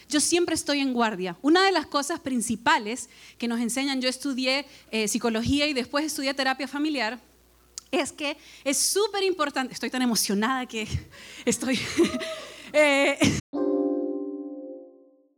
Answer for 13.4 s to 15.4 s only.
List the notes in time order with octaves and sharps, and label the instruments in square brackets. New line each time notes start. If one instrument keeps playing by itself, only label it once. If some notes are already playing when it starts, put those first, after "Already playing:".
[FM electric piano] C#4 D4 F4 G4 C5